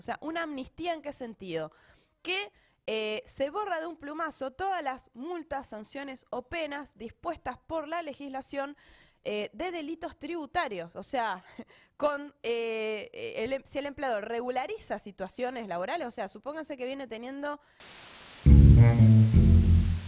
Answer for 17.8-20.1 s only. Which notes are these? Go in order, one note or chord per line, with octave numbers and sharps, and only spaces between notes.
G#1 C#2
A#2
A2
F1 E2